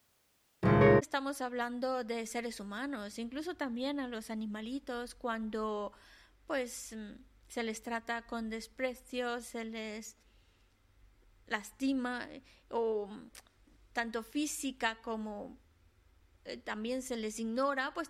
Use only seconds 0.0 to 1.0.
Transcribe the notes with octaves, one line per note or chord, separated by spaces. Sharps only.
D#1 C#2
G#4 A#4 C#5 A#6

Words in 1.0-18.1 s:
estamos hablando de seres humanos, incluso también a los animalitos, cuando pues se les trata con desprecio, se les lastima, o tanto física como eh, también se les ignora, pues